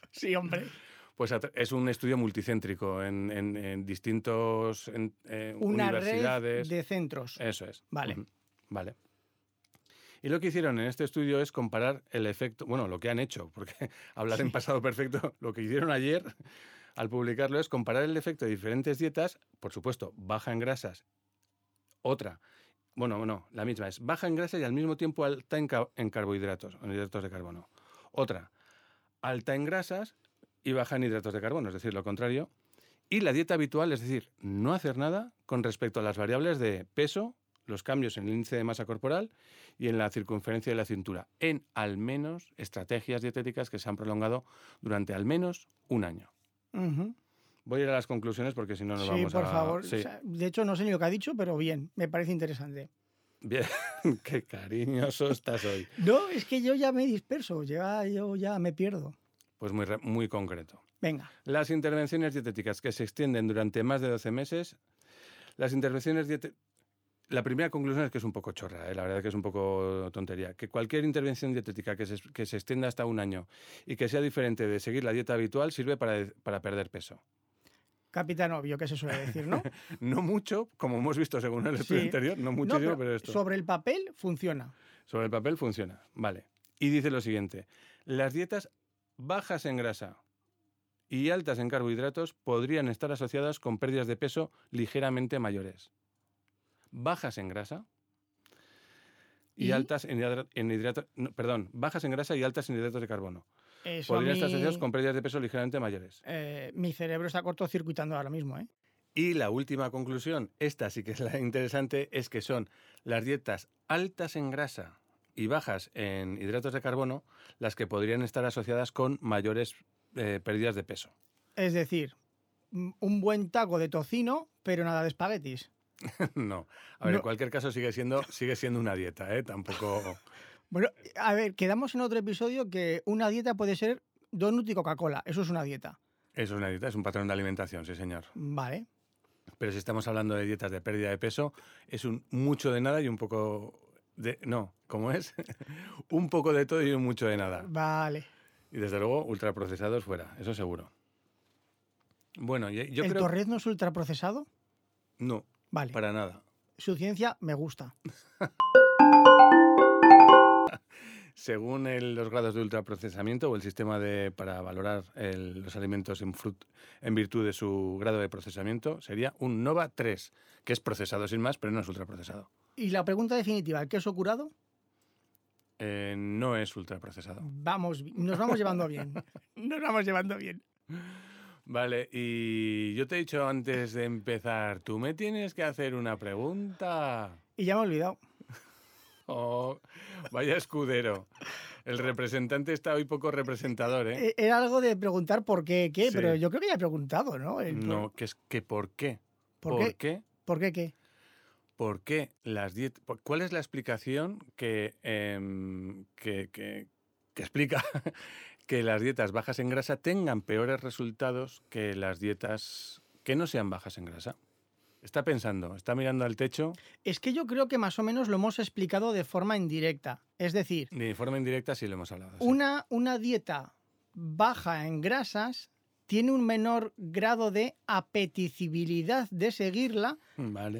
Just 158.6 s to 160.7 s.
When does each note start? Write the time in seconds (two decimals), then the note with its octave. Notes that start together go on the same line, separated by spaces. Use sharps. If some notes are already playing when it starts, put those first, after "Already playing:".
Already playing: C6
158.75 C5
158.99 D4 A5
159.13 A5
159.25 C5 C6
159.39 G5
159.52 E4
159.78 G4 C5
160.03 E4 A5
160.10 G5
160.20 A5
160.28 G4 C5 C6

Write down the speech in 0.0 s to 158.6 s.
Sí, hombre. Pues es un estudio multicéntrico en, en- en distintos en- eh, Una universidades. red de centros. Eso es. Vale. Vale. Y lo que hicieron en este estudio es comparar el efecto, bueno, lo que han hecho, porque hablar en pasado perfecto, lo que hicieron ayer al publicarlo es comparar el efecto de diferentes dietas, por supuesto, baja en grasas, otra, bueno, no, la misma, es baja en grasas y al mismo tiempo alta en, ca- en carbohidratos, en hidratos de carbono. Otra, alta en grasas y baja en hidratos de carbono, es decir, lo contrario. Y la dieta habitual, es decir, no hacer nada con respecto a las variables de peso, los cambios en el índice de masa corporal y en la circunferencia de la cintura, en al menos estrategias dietéticas que se han prolongado durante al menos un año. Voy a ir a las conclusiones porque si no nos Sí, vamos por a... favor. Sí. Sea, de hecho, no sé ni lo que ha dicho, pero bien, me parece interesante. Bien, qué cariñoso estás hoy. No, es que yo ya me disperso, ya, yo ya me pierdo. Pues muy, muy concreto. Venga. Las intervenciones dietéticas que se extienden durante más de 12 meses, las intervenciones dietéticas... La primera conclusión es que es un poco chorra, ¿eh? la verdad que es un poco tontería. Que cualquier intervención dietética que se, que se extienda hasta un año y que sea diferente de seguir la dieta habitual sirve para, para perder peso. Capitán obvio, que se suele decir, ¿no? No mucho, como hemos visto según el estudio Sí. anterior, no No, muchísimo, pero, esto. Sobre el papel funciona. Sobre el papel funciona. Vale. Y dice lo siguiente: las dietas bajas en grasa y altas en carbohidratos podrían estar asociadas con pérdidas de peso ligeramente mayores. Bajas en grasa y, ¿Y? altas en, hidra- en hidratos, no, perdón, bajas en grasa y altas en hidratos de carbono. Eso Podrían estar asociados con pérdidas de peso ligeramente mayores. eh, mi cerebro está cortocircuitando ahora mismo, ¿eh? Y la última conclusión, esta sí que es la interesante, es que son las dietas altas en grasa y bajas en hidratos de carbono las que podrían estar asociadas con mayores eh, pérdidas de peso. Es decir, un buen taco de tocino, pero nada de espaguetis. no. A ver, en cualquier caso sigue siendo, sigue siendo una dieta, ¿eh? Tampoco... Bueno, a ver, quedamos en otro episodio que una dieta puede ser donut y Coca-Cola. Eso es una dieta. Eso es una dieta, es un patrón de alimentación, sí señor. Vale. Pero si estamos hablando de dietas de pérdida de peso, es un mucho de nada y un poco de... No, ¿cómo es? un poco de todo y un mucho de nada. Vale. Y desde luego, ultraprocesados fuera, eso seguro. Bueno, yo, ¿El creo... torrez no es ultraprocesado? No, Vale. para nada. Su ciencia me gusta.